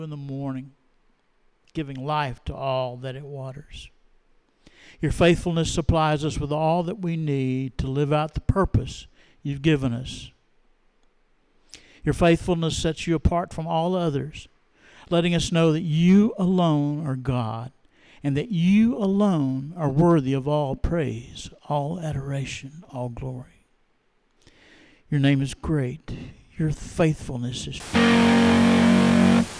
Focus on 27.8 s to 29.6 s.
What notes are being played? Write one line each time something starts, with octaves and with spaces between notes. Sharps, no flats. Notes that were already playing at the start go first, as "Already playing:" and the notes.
F#2 A#3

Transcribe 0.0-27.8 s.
in the morning, giving life to all that it waters. Your faithfulness supplies us with all that we need to live out the purpose you've given us. Your faithfulness sets you apart from all others, letting us know that you alone are God and that you alone are worthy of all praise, all adoration, all glory. Your name is great. Your faithfulness is